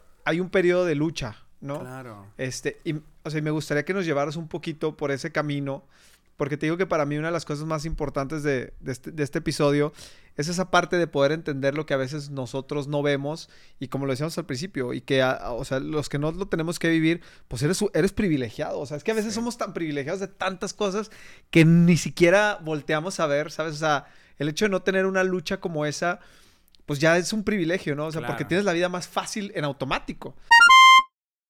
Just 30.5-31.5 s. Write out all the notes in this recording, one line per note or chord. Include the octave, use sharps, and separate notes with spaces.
A#5
F6
C6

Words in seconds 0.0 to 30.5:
hay un periodo de lucha, ¿no? Claro. Este, y, o sea, me gustaría que nos llevaras un poquito por ese camino porque te digo que para mí una de las cosas más importantes de, este, este, episodio es esa parte de poder entender lo que a veces nosotros no vemos y como lo decíamos al principio, y que, o sea, los que no lo tenemos que vivir, pues eres, eres privilegiado. O sea, es que a veces somos tan privilegiados de tantas cosas que ni siquiera volteamos a ver, ¿sabes? O sea, el hecho de no tener una lucha como esa pues ya es un privilegio, ¿no? O sea, porque tienes la vida más fácil en automático.